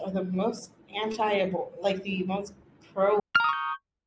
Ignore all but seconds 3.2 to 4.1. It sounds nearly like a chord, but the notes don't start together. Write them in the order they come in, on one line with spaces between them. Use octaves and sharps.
F6 A#5 D#6 C#6 G6